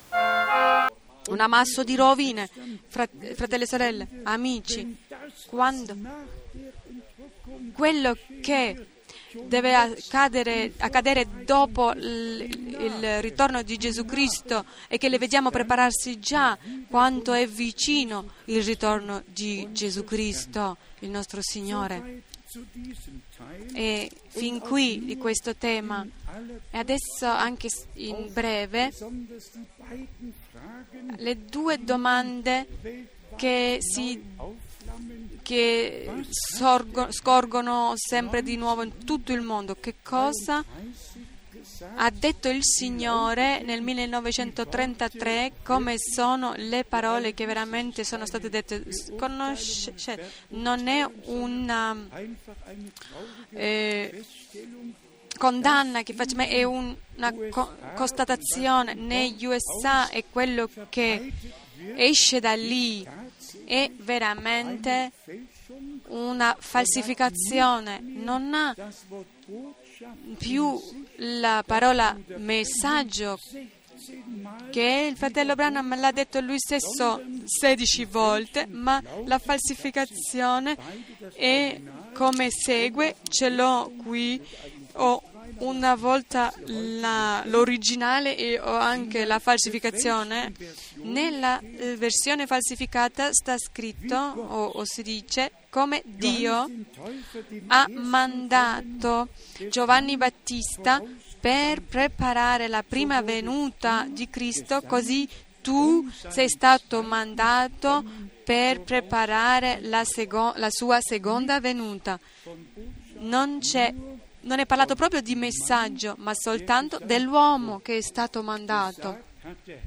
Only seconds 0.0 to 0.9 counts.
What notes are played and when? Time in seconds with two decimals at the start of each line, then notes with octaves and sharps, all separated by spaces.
0.12 A3 C5 F5
0.48 C4 G#4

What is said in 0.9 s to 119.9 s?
un ammasso di rovine, fratelli e sorelle, amici, quando quello che deve accadere, accadere dopo il, il, ritorno di Gesù Cristo e che le vediamo prepararsi già quanto è vicino il ritorno di Gesù Cristo, il nostro Signore. E fin qui di questo tema. E adesso anche in breve le due domande che si che sorgo, scorgono sempre di nuovo in tutto il mondo. Che cosa ha detto il Signore nel 1933? Come sono le parole che veramente sono state dette? Conoscete, non è una eh, condanna che facciamo, è un, una co- constatazione. Negli USA è quello che esce da lì è veramente una falsificazione, non ha più la parola messaggio che il fratello Branham l'ha detto lui stesso 16 volte, ma la falsificazione è come segue, ce l'ho qui, ho una volta la, l'originale e anche la falsificazione, nella eh, versione falsificata sta scritto o, o si dice come Dio ha mandato Giovanni Battista per preparare la prima venuta di Cristo, così tu sei stato mandato per preparare la, seco- la sua seconda venuta. Non c'è non è parlato proprio di messaggio, ma soltanto dell'uomo che è stato mandato.